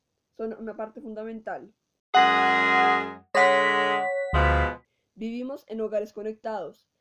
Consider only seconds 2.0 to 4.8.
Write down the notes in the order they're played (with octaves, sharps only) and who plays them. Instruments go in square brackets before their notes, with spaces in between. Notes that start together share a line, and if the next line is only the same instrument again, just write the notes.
[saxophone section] F#2 G#3 G#4 [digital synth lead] F#5
[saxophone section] D3 G#3 [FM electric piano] C#5 F#5 [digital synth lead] B6
[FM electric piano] D2 [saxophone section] B2 F3 G#3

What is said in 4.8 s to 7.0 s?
Vivimos en hogares conectados.